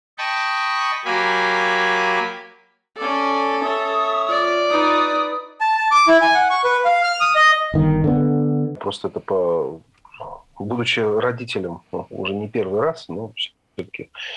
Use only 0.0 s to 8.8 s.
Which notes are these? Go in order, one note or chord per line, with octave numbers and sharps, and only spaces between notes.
D#5 G5 A5 B5 C#6
F#3 A#3 G4 G#5 B5
C#4 A4 D5
C#5 E5 D#6
F4 D5
D#4 B4 D#6
A5
A5
D6
E4
G#5
F#5
C#6
B4
F5
F6
D#6
D#5
G1 D#3
D3 B3